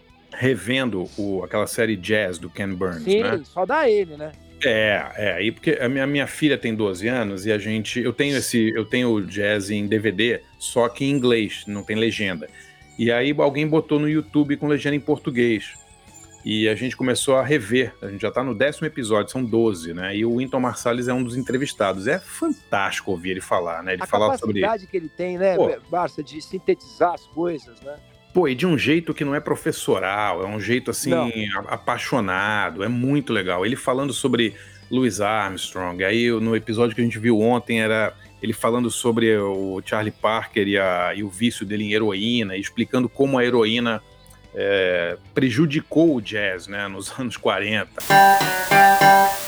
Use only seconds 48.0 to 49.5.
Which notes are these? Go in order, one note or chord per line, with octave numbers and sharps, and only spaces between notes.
G3
F#3
G3
G3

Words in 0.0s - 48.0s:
revendo o, aquela série Jazz do Ken Burns, Sim, né? só dá ele, né? É, é, aí porque a minha, minha filha tem 12 anos e a gente, eu tenho esse, eu tenho o jazz em DVD, só que em inglês, não tem legenda. E aí alguém botou no YouTube com legenda em português. E a gente começou a rever. A gente já está no décimo episódio, são 12, né? E o Winton Marsalis é um dos entrevistados. É fantástico ouvir ele falar, né? Ele a falar sobre. A capacidade que ele tem, né, Pô, Barça, de sintetizar as coisas, né? Pô, e de um jeito que não é professoral, é um jeito assim, não. apaixonado, é muito legal. Ele falando sobre Louis Armstrong, aí no episódio que a gente viu ontem era ele falando sobre o Charlie Parker e, a, e o vício dele em heroína, explicando como a heroína é, prejudicou o jazz né, nos anos 40.